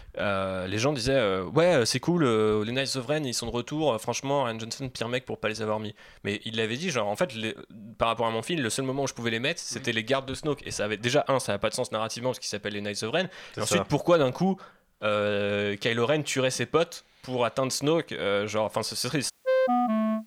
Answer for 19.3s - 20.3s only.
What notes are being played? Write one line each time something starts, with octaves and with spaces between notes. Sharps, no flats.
C5
B3
A3